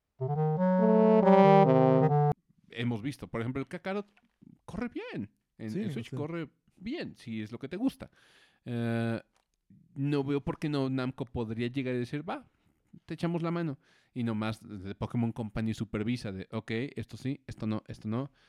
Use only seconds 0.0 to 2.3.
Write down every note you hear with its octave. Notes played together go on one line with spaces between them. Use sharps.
C3
D3
D#3
F#3
A3
F#3 G3
D#3
C3
D#3
D3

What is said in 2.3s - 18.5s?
hemos visto, por ejemplo, el Kakarot corre bien. En, Sí, en o Switch sea. corre bien, si es lo que te gusta. Eh, no veo por qué no Namco podría llegar y decir, va, te echamos la mano. Y nomás de Pokémon Company supervisa de, ok, esto sí, esto no, esto no.